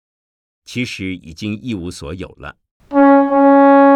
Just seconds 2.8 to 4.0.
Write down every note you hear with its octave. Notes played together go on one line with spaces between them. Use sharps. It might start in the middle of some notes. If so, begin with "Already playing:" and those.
C#4
C#4